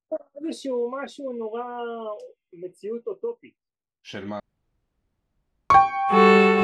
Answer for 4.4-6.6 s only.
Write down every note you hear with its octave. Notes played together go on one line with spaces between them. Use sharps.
G5 C#6
G3 F#4 A4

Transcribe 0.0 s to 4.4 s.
איזשהו משהו נורא מציאות אוטופית. של מה?